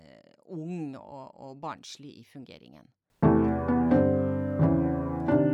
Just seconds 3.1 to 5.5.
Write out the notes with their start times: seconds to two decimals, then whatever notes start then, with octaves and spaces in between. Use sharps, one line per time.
3.23 E2 C3 E3 A3
3.68 B3
3.91 G2 D3 C4
4.59 E2 C#3 E3
5.28 C3 D#3 D4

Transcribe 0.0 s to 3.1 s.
ung og, og, barnslig i fungeringen.